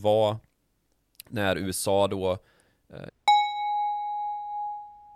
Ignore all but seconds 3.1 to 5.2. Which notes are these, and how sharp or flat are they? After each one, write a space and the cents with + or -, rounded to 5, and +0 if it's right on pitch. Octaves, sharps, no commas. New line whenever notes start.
G#5 +0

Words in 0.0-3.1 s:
var när USA då eh,